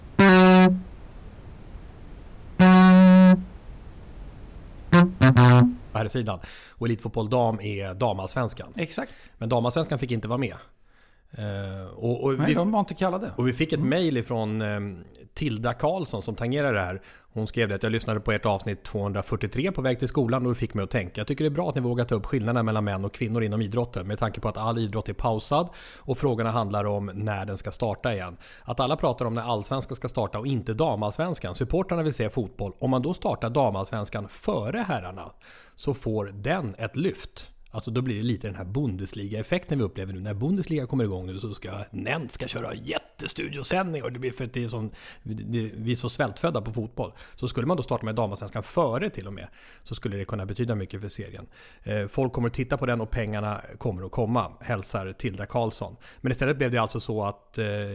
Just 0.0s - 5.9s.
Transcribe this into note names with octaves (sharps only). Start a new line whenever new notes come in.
G3
F#3
F#3
F3
C3
B2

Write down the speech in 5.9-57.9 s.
här sidan. Och Elitfotboll dam är Damallsvenskan. Exakt. Men Damallsvenskan fick inte vara med. Uh, och, och Nej, vi, de var inte kallade. Och vi fick ett mm. mail ifrån um, Tilda Karlsson som tangerar det här. Hon skrev det att jag lyssnade på ert avsnitt 243 på väg till skolan och det fick mig att tänka. Jag tycker det är bra att ni vågar ta upp skillnaderna mellan män och kvinnor inom idrotten med tanke på att all idrott är pausad och frågorna handlar om när den ska starta igen. Att alla pratar om när allsvenskan ska starta och inte damallsvenskan. Supportrarna vill se fotboll. Om man då startar damallsvenskan före herrarna så får den ett lyft. Alltså då blir det lite den här Bundesliga-effekten vi upplever nu. När Bundesliga kommer igång nu så ska Nent ska köra jättestudiosändning och det blir för att det är sån, det, vi är så svältfödda på fotboll. Så skulle man då starta med damallsvenskan före till och med så skulle det kunna betyda mycket för serien. Eh, folk kommer att titta på den och pengarna kommer att komma, hälsar Tilda Karlsson. Men istället blev det alltså så att eh,